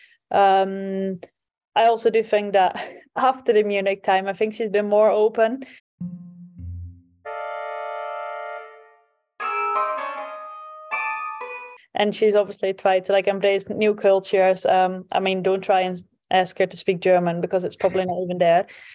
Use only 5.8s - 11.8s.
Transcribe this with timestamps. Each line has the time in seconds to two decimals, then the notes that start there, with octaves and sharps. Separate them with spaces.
6.01 F3
6.58 F2
7.25 A4 D5 D#5 F5
9.40 G#4 A#4 C#6 E6
9.75 D#4 C6 D6
9.97 C#4 D4
10.18 D#5
10.91 A5 D6 D#6
11.41 B4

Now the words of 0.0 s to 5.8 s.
Um, I also do think that after the Munich time, I think she's been more open